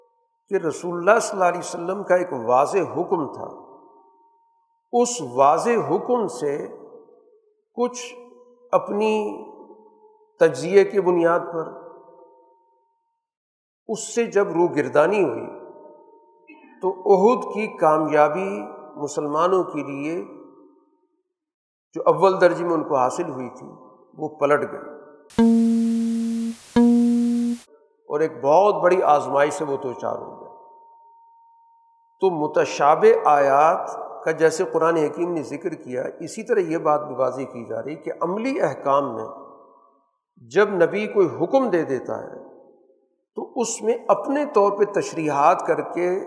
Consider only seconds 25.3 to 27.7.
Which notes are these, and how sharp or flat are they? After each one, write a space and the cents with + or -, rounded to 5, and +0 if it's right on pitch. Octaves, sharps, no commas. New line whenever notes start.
A#3 -30
A#3 +35